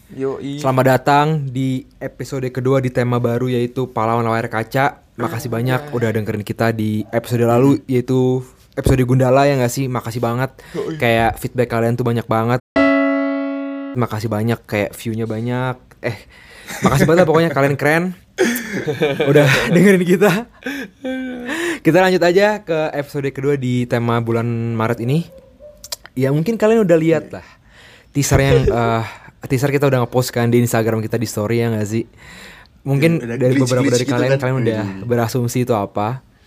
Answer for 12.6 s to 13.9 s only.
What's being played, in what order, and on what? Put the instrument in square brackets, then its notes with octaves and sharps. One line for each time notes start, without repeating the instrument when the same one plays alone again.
[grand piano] C#4 E5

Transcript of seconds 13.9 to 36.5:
Makasih banyak kayak view-nya banyak. Eh, makasih banget lah pokoknya kalian keren. udah dengerin kita. Kita lanjut aja ke episode kedua di tema bulan Maret ini. Ya mungkin kalian udah lihat lah teaser yang eh, teaser kita udah ngepost kan di Instagram kita di story ya nggak sih? Mungkin Ada dari beberapa glitch-glitch dari gitu kalian kan. kalian udah berasumsi itu apa?